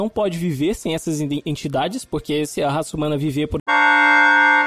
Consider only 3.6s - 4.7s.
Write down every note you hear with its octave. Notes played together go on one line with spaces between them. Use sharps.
D4 C5 F5 A#5 C#6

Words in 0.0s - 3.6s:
não pode viver sem essas entidades, porque se a raça humana viver por